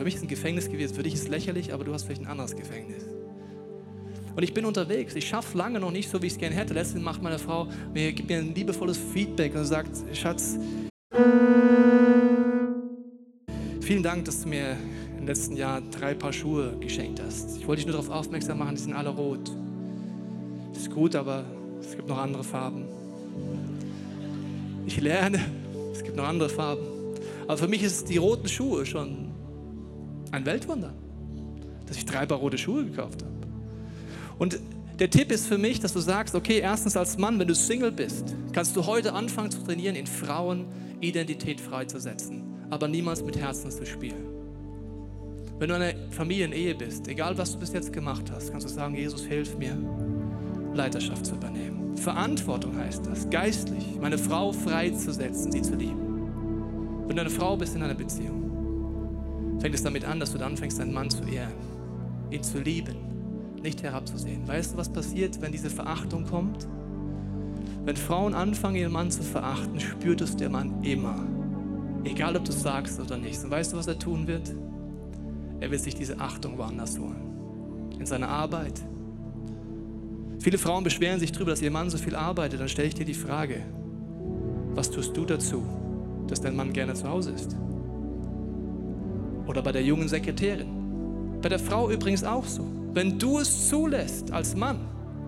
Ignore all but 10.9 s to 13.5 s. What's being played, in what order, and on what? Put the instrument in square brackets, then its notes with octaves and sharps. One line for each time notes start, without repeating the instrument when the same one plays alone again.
[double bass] A#3 B3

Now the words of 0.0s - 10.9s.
Für mich ist ein Gefängnis gewesen, für dich ist es lächerlich, aber du hast vielleicht ein anderes Gefängnis. Und ich bin unterwegs. Ich schaffe lange noch nicht so, wie ich es gerne hätte. Letztens macht meine Frau mir, gibt mir ein liebevolles Feedback und sagt, Schatz,